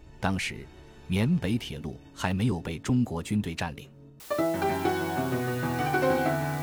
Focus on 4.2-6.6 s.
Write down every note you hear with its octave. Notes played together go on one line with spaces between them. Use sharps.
D5
E3 E4 E5
F#2
G4 G5
F#2
E3 F#4 F#5
E3
C3
B2
B2
E2
D3 F#5
G5
D3 F#4 F#5
C4 C5
E2
D3 E4 E5
D3